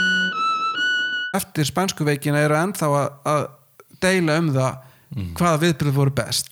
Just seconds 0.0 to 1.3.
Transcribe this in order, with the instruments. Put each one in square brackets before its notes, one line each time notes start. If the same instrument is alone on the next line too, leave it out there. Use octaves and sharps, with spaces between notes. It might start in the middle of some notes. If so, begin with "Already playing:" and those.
Already playing: [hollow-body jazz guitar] F#3 [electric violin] F#6
[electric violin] E6
F#6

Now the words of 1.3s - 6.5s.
eftir spænsku veikina eru ennþá að, að deila um það hvaða viðbröð voru best.